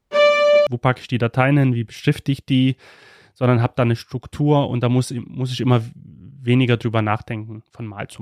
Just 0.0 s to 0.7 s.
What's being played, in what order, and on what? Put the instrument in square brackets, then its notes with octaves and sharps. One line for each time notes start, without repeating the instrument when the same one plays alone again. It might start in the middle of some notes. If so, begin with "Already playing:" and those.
[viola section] D5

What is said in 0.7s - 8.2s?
wo packe ich die Dateien hin, wie beschrifte ich die, sondern habe da eine Struktur und da muss, muss ich immer weniger drüber nachdenken von Mal zu